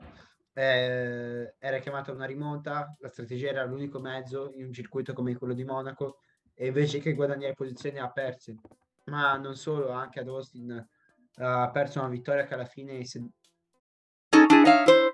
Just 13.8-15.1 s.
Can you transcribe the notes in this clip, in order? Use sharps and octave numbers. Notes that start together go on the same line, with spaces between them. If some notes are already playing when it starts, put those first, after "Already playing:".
C#4 D#4 G#4 A4
D4 E4 G#4
D#4 C#5 E5 F5
E4 C5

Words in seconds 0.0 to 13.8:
eh, era chiamata una rimonta, la strategia era l'unico mezzo in un circuito come quello di Monaco e invece che guadagnare posizioni ha perso. Ma non solo, anche ad Austin ha perso una vittoria che alla fine se,